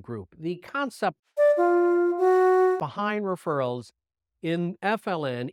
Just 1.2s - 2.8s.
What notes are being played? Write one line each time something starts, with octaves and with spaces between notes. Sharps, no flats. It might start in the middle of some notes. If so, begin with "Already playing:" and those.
D5
F4
F#4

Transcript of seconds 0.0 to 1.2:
group. The concept